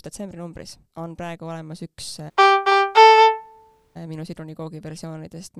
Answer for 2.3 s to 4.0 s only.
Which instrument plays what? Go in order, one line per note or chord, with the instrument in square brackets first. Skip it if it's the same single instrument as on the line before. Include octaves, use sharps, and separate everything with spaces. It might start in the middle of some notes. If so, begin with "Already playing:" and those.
[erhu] G4
G4
A4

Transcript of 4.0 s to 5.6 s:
minu sidrunikoogi versioonidest,